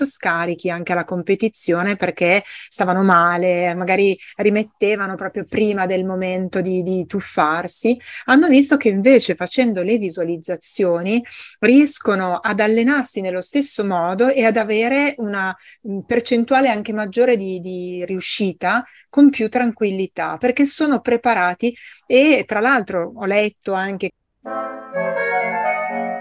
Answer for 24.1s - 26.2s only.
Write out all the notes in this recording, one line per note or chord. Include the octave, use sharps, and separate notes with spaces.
A2 A3 C4
C3 F3 A3 C#5
C5
A#4 C#5
F#5
C3 F3 A3 C#5 F5
F5 A5
D#5 F#5
D#5 F#5
C#3 F#3 A#3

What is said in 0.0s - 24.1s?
scarichi anche alla competizione perché stavano male, magari rimettevano proprio prima del momento di, di tuffarsi, hanno visto che invece facendo le visualizzazioni riescono ad allenarsi nello stesso modo e ad avere una percentuale anche maggiore di, di riuscita con più tranquillità perché sono preparati e tra l'altro ho letto anche